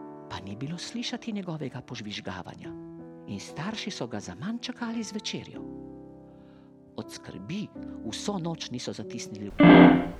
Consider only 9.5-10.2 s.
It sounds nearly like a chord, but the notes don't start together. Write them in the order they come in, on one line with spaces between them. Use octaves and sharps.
D4 F3 C4 G4